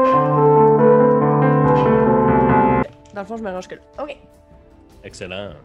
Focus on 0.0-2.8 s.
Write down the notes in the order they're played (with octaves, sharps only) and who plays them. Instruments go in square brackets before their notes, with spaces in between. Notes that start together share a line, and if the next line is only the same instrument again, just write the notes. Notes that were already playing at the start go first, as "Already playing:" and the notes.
Already playing: [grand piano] C4 [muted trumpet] C5
[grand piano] D3
[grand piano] C4 [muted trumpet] A4
[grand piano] A3
[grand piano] A3 [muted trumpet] B4
[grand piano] C4
[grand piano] D3 [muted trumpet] B4
[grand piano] C4
[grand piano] C2 [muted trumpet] B4
[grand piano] A3
[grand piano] B2 [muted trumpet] C5
[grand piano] C2
C2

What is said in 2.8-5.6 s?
Dans le fond, je me range que là. Ok. Excellent.